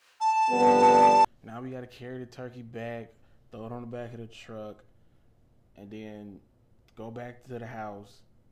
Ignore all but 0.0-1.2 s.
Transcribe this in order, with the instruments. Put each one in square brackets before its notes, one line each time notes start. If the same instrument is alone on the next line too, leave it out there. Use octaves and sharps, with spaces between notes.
[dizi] A5
[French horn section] F2 D3 G3 B3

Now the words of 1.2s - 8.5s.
Now we got to carry the turkey back throw it on the back of the truck, and then go back to the house,